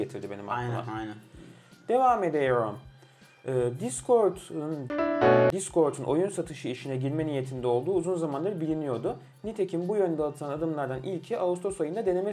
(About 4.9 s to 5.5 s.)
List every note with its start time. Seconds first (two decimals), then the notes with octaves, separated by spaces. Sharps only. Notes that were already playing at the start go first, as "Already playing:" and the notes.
Already playing: D4
4.98 E4
5.21 B2 A3 C#4 F#4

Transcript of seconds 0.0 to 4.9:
getirdi benim aklıma. Aynen aynen. Devam ediyorum. Ee, Discord'un